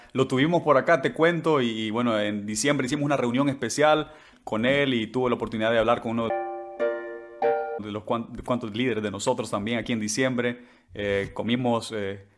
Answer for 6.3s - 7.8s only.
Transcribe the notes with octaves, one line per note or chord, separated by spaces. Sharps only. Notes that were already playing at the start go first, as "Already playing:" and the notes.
Already playing: F4 D5 G5
F4 A#4 D5
A#4 D5 G5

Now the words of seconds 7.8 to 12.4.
de los cuantos líderes de nosotros también aquí en diciembre. Eh, comimos eh,